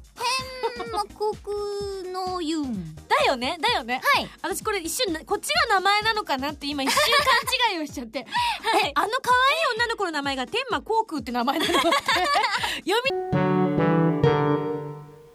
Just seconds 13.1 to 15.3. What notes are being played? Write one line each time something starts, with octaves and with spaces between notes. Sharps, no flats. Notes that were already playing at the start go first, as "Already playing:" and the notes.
Already playing: F#4
D3 F#3
E3 G3
D3 A#4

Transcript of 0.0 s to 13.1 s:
天馬航空のユン。だよねだよね。はい。私これ一瞬なこっちが名前なのかなって今一瞬勘違いをしちゃって、えあの可愛い女の子の名前が天馬航空って名前なのって。読みな